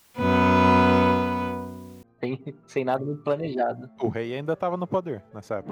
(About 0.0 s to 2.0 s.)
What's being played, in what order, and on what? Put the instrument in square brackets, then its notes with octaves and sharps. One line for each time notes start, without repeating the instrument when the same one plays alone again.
[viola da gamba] F#2 B3 B4